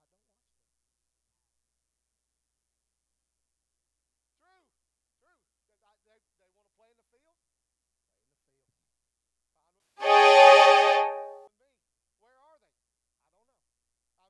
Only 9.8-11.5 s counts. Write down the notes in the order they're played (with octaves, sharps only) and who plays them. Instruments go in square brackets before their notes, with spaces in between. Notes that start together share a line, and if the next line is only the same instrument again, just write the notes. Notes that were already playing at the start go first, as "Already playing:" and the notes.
[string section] G#4 C#5 D#5 G5 A5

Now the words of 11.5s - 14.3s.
Fine. Where are they? I don't know. I